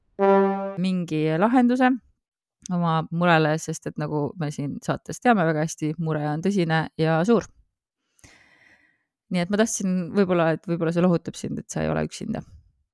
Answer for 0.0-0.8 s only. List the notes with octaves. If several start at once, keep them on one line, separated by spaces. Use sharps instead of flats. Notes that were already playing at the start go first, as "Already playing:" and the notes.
G3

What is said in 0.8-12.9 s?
mingi lahenduse oma murele, sest et nagu me siin saates teame väga hästi, mure on tõsine ja suur. nii et ma tahtsin võib-olla, et võib-olla see lohutab sind, et sa ei ole üksinda.